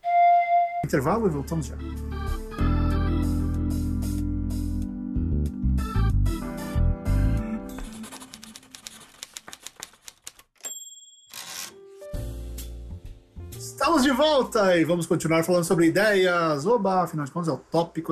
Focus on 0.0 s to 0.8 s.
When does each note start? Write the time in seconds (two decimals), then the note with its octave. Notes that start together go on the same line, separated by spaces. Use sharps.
0.04 F5